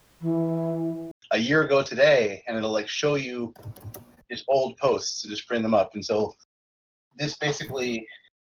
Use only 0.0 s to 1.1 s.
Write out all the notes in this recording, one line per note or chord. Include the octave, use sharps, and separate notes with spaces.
E3